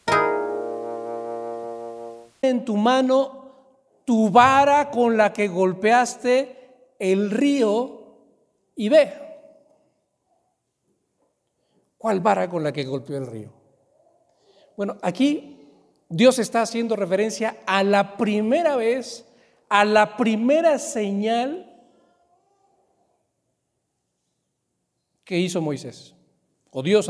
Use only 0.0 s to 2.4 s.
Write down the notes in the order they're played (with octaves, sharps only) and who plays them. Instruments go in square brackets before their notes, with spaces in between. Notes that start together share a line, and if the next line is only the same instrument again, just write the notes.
[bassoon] A#2 [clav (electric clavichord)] D#4 E4 D#5 [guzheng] G#4 A#4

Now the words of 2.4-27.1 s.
en tu mano tu vara con la que golpeaste el río y ve. ¿Cuál vara con la que golpeó el río? Bueno, aquí Dios está haciendo referencia a la primera vez, a la primera señal que hizo Moisés, o Dios